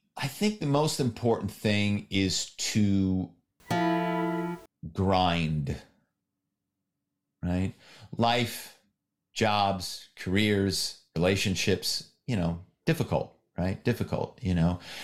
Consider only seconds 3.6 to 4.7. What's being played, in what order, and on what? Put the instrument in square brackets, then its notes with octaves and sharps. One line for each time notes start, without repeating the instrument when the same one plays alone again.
[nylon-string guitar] F3 [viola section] E4 A4 B5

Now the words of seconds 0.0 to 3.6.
I think the most important thing is to